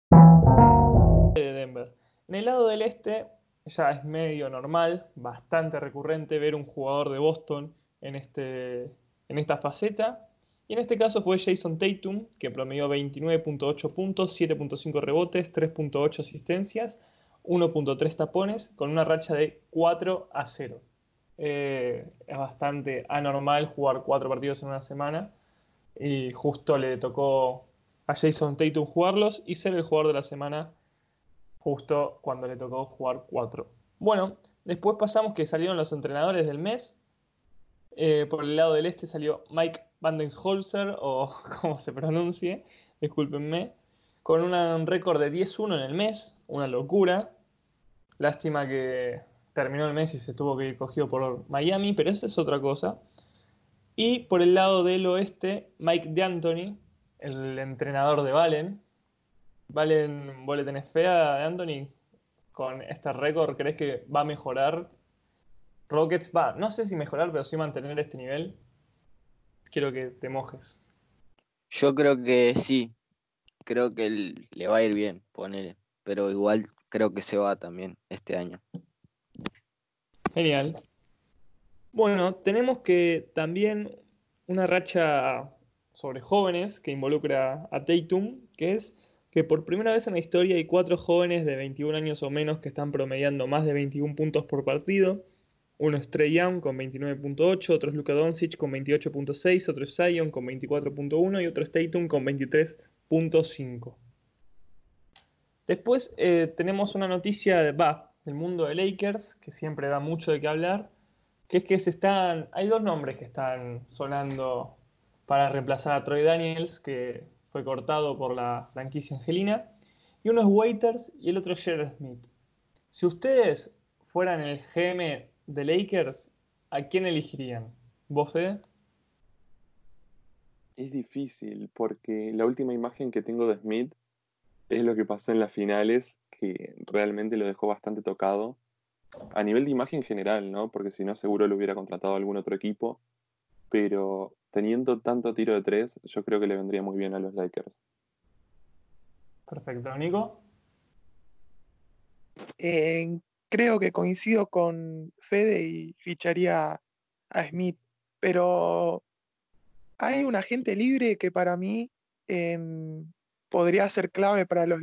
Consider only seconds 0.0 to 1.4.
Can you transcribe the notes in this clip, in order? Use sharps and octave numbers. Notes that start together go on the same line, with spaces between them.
D#2 E3
D#1 C3
G1 D2 A#3
D#1 G#1 E2